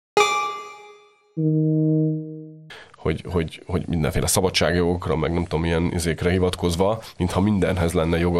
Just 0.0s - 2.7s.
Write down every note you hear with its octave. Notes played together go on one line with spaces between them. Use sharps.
G#4 D6
D#3